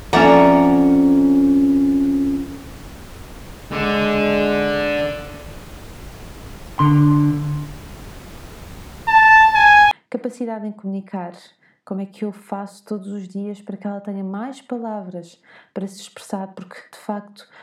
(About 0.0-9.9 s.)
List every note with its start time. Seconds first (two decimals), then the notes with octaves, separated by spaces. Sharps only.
0.13 F2 C#4 D5 E5 F#5 A#5
3.72 D3 G#3
6.79 D3 C6
9.08 A5
9.55 G#5